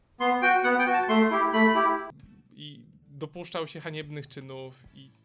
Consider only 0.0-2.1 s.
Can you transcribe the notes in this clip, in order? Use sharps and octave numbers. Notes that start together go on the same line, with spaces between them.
B3 C6
F#4 G5
B3 F#5
G5
F#4
A5
A3 C6
E4 G4
A3 B5
E4 G4